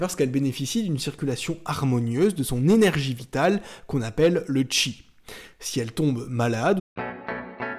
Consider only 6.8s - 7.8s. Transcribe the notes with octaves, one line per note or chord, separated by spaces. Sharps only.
B1 B2 A3 C#4
B1 B2 A3 C#4
B2 A3 C#4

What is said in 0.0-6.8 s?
parce qu'elle bénéficie d'une circulation harmonieuse de son énergie vitale qu'on appelle le qi. Si elle tombe malade